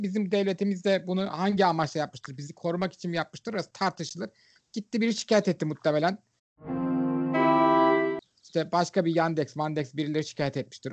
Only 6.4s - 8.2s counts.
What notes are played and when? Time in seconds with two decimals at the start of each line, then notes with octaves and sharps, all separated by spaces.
6.62 D#3 F3 C4
7.34 E4 G4 B5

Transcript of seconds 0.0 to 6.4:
Bizim devletimiz de bunu hangi amaçla yapmıştır? Bizi korumak için mi yapmıştır? Orası tartışılır. Gitti biri şikayet etti muhtemelen.